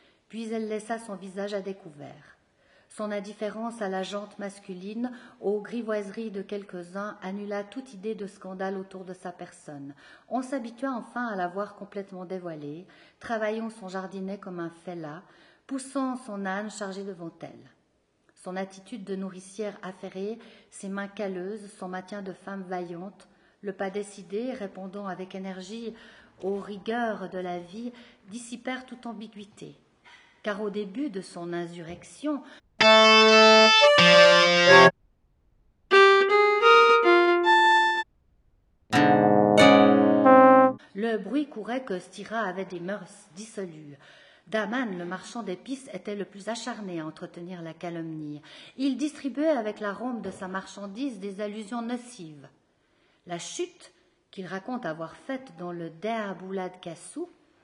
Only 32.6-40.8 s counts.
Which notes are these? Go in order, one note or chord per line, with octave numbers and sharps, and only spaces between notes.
A3 A4
D5
F3
C3 C#5
G4
G#4
A#4 D#6
F4
A5
G#2 B2 D3
G#3 C#4 D#4 D5 F#5
C4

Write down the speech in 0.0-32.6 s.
puis elle laissa son visage à découvert. Son indifférence à la jante masculine, aux grivoiseries de quelques-uns, annula toute idée de scandale autour de sa personne. On s'habitua enfin à la voir complètement dévoilée, travaillant son jardinet comme un fellah, poussant son âne chargé devant elle. Son attitude de nourricière affairée, ses mains calleuses, son maintien de femme vaillante, le pas décidé, répondant avec énergie aux rigueurs de la vie, dissipèrent toute ambiguïté. Car au début de son insurrection,